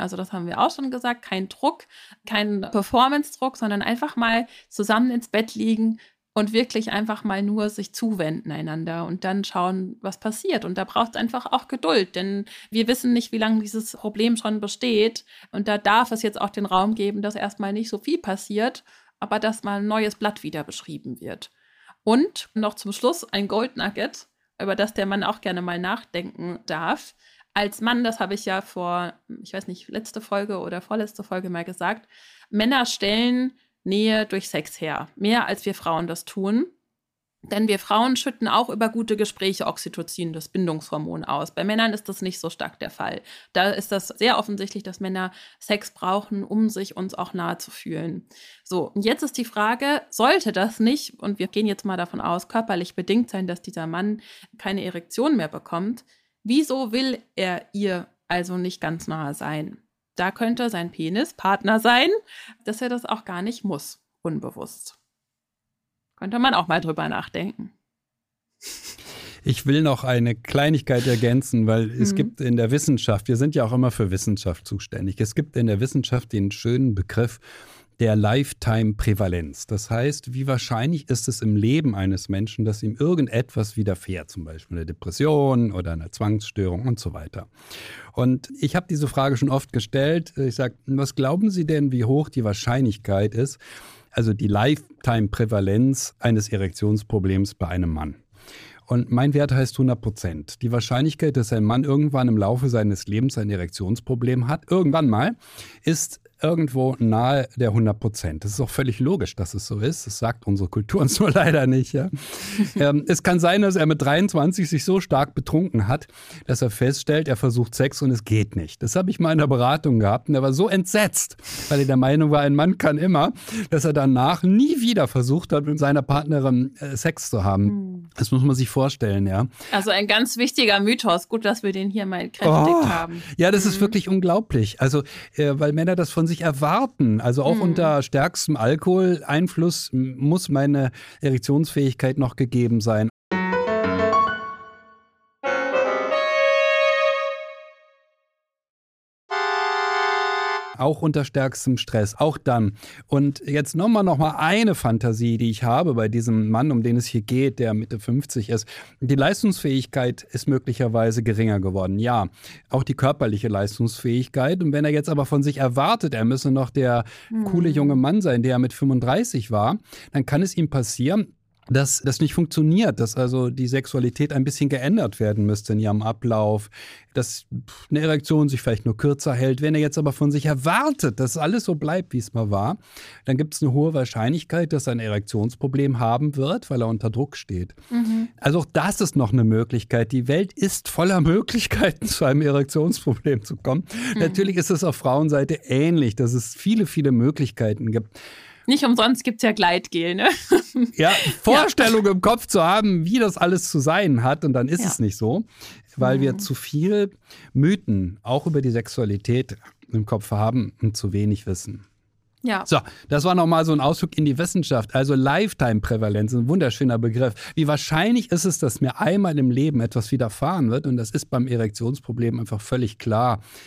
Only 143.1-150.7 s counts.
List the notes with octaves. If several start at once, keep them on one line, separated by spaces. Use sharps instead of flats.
F#3
B4
A3
F#2
A3
C#6
F#6
A#2 F#3 C4 C#4
A2 F#3 G3 B3 C5
F#2 G3 G#3 B3 C4 G4
C#5 D#5
G4 G#4 F5 F#5 A5 C6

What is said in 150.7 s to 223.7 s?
Auch unter stärkstem Stress. Auch dann. Und jetzt nochmal noch mal eine Fantasie, die ich habe bei diesem Mann, um den es hier geht, der Mitte 50 ist. Die Leistungsfähigkeit ist möglicherweise geringer geworden. Ja, auch die körperliche Leistungsfähigkeit. Und wenn er jetzt aber von sich erwartet, er müsse noch der mhm. coole junge Mann sein, der mit 35 war, dann kann es ihm passieren, dass das nicht funktioniert, dass also die Sexualität ein bisschen geändert werden müsste in ihrem Ablauf, dass eine Erektion sich vielleicht nur kürzer hält. Wenn er jetzt aber von sich erwartet, dass alles so bleibt, wie es mal war, dann gibt es eine hohe Wahrscheinlichkeit, dass er ein Erektionsproblem haben wird, weil er unter Druck steht. Mhm. Also auch das ist noch eine Möglichkeit. Die Welt ist voller Möglichkeiten, zu einem Erektionsproblem zu kommen. Mhm. Natürlich ist es auf Frauenseite ähnlich, dass es viele, viele Möglichkeiten gibt. Nicht umsonst gibt es ja Gleitgel, ne? Ja, Vorstellung ja. im Kopf zu haben, wie das alles zu sein hat und dann ist ja. es nicht so, weil mhm. wir zu viel Mythen auch über die Sexualität im Kopf haben und zu wenig wissen. Ja. So, das war nochmal so ein Ausflug in die Wissenschaft. Also Lifetime-Prävalenz, ein wunderschöner Begriff. Wie wahrscheinlich ist es, dass mir einmal im Leben etwas widerfahren wird? Und das ist beim Erektionsproblem einfach völlig klar,